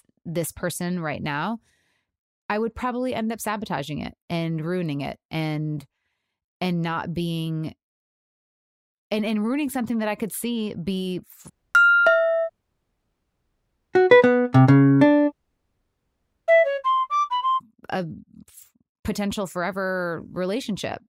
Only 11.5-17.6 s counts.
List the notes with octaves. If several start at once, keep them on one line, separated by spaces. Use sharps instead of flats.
F6
E5
F#4
B4
B3
C3
C#3
D4
E5
C#5
C6
D6
B5
C6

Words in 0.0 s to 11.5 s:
this person right now i would probably end up sabotaging it and ruining it and and not being and and ruining something that I could see be